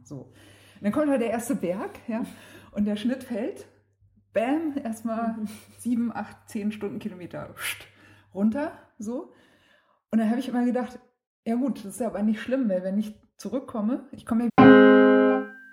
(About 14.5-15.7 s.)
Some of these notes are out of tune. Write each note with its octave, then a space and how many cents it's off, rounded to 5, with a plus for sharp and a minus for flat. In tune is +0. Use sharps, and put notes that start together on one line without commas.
G#3 +0 C4 -5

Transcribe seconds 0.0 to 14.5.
So. Und dann kommt halt der erste Berg, ja, und der Schnitt fällt. Bam, erstmal sieben, acht, zehn Stundenkilometer runter, so. Und dann habe ich immer gedacht, ja gut, das ist ja aber nicht schlimm, weil wenn ich zurückkomme, ich komme ja